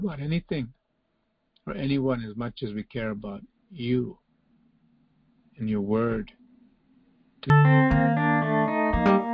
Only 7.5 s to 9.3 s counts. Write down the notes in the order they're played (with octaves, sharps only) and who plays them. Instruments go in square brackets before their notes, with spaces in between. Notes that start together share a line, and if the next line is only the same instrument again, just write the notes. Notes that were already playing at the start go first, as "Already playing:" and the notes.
Already playing: [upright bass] D3 [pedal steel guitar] A4
[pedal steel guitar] C4
[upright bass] D#3 [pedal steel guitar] A#3
[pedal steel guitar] D4
A3
D#4
[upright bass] F3 [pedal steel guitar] A#3
[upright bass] G3